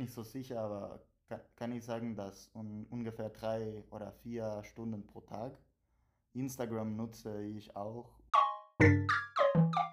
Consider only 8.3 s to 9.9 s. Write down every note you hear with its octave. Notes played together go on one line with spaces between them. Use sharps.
D#5 G#5 C6 C#6
G2 C#3 D4 A#4 A6 B6
D6 F6 G#6
C#5 D#5 C6 D#6
E3
F5 D6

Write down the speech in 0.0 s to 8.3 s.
ich so sicher, aber kann ich sagen, dass un ungefähr drei oder vier Stunden pro Tag. Instagram nutze ich auch